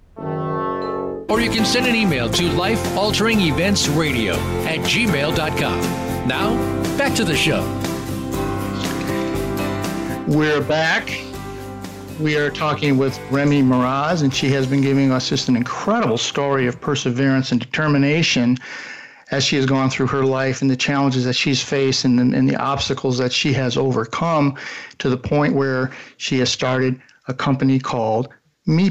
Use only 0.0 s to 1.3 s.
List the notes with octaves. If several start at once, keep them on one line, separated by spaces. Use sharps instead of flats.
F#1 D#3 A3
G#4 A4